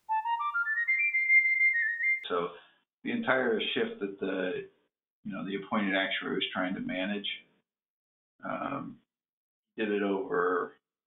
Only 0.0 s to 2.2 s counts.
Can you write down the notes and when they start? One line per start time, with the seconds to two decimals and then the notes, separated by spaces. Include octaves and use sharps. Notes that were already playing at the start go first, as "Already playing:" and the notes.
0.09 A5
0.24 A#5
0.39 D6
0.54 F6
0.65 A6
0.75 A#6
0.87 C7
0.98 D7
1.13 C7
1.28 C7
1.43 C7
1.58 C7
1.73 A#6
1.82 A6
1.88 A#6
1.98 A#6
2.03 C7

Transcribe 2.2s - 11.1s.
So the entire shift that the, you know, the appointed actuary was trying to manage, um, did it over,